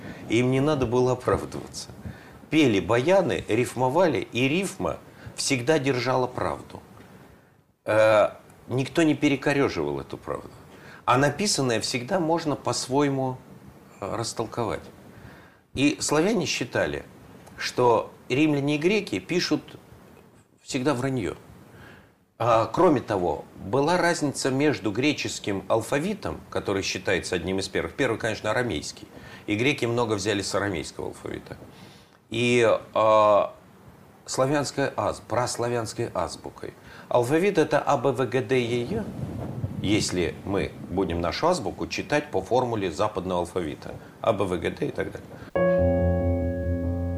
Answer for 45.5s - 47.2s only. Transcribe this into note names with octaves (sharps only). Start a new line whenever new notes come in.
F3 C#5
F2
F2
F2
F2
F2
F2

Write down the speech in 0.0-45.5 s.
И им не надо было оправдываться. Пели баяны, рифмовали, и рифма всегда держала правду. Э, никто не перекореживал эту правду. А написанное всегда можно по-своему э, растолковать. И славяне считали, что римляне и греки пишут всегда вранье. А, Кроме того, была разница между греческим алфавитом, который считается одним из первых. Первый, конечно, арамейский. И греки много взяли с арамейского алфавита. И а, славянская аз, прославянской азбукой. Алфавит это А, Б, В, Г, Д, Е, Е. Если мы будем нашу азбуку читать по формуле западного алфавита. А, Б, В, Г, Д и так далее.